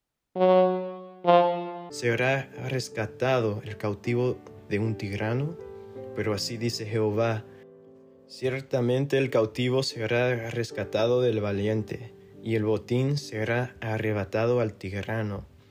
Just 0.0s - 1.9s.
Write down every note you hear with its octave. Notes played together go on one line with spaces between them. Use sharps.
F#3
F3